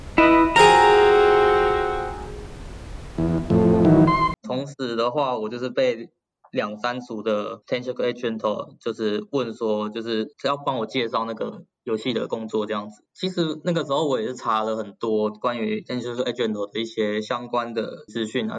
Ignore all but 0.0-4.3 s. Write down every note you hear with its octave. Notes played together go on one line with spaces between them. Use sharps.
E4 B4 D#5
F2 C4 F#4 G#4 A#4 A#5
E2
F2 A2
D#3 E3 F#3
C6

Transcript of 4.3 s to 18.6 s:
同时的话，我就是被。两三组的 t e n s i o Agent 就是问说，就是要帮我介绍那个游戏的工作这样子。其实那个时候我也是查了很多关于 t e n s i o Agent 的一些相关的资讯啊。